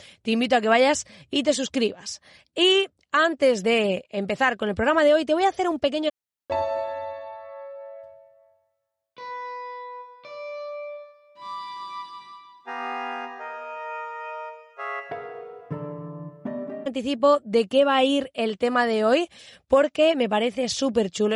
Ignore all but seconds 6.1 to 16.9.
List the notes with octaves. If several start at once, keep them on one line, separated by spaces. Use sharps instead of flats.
C#5 E5 A5
B4
D5
B5 D6
B3 G4 F5 G#5 A#5
A#4 D#5
G#4 C#5 E5 F5
G#4 A#4 B4 F5 F#5
D3 E3 A4 D5 A#5
A3 B3 G4 D5 D#5
C#4 G4 D#5